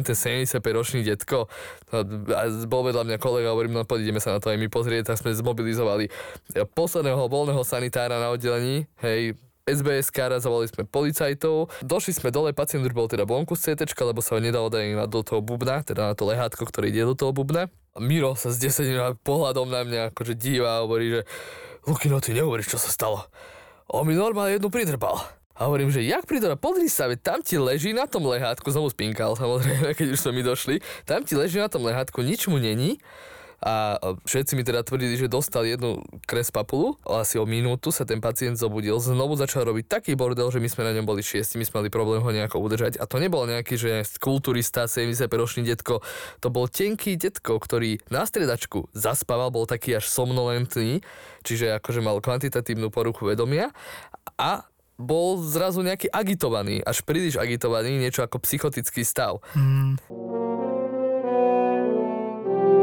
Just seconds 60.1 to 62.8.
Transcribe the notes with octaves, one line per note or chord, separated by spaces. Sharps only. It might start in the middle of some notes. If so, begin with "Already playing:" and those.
Already playing: A#2 F#3
A#3 A#4
C4 C5
C4 C5
B2 F#3 B3 B4
A3 A4
C3 F3 G3 G4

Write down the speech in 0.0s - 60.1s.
ten 75 ročný detko. A bol vedľa mňa kolega, hovorím, no poďme sa na to aj my pozrieť, tak sme zmobilizovali posledného voľného sanitára na oddelení, hej, SBS kára, zavolali sme policajtov, došli sme dole, pacient už bol teda vonku z CT, lebo sa ho nedalo dať do toho bubna, teda na to lehátko, ktoré ide do toho bubna. Miro sa s desetiným pohľadom na mňa akože díva a hovorí, že Lukino, ty neuveríš, čo sa stalo. On mi normálne jednu pridrbal. A hovorím, že jak pridrbal, podri sa, veď tam ti leží na tom lehátku, znovu spinkal samozrejme, keď už sme mi došli, tam ti leží na tom lehátku, nič mu není a všetci mi teda tvrdili, že dostal jednu kres papulu, asi o minútu sa ten pacient zobudil, znovu začal robiť taký bordel, že my sme na ňom boli šiesti, my sme mali problém ho nejako udržať a to nebol nejaký, že kulturista, 70 ročný detko, to bol tenký detko, ktorý na striedačku zaspával, bol taký až somnolentný, čiže akože mal kvantitatívnu poruchu vedomia a bol zrazu nejaký agitovaný, až príliš agitovaný, niečo ako psychotický stav. Mm.